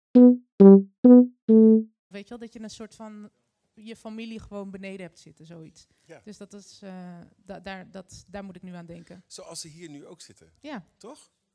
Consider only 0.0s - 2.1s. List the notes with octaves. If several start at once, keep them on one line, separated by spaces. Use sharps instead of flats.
B3
G3
B3
A3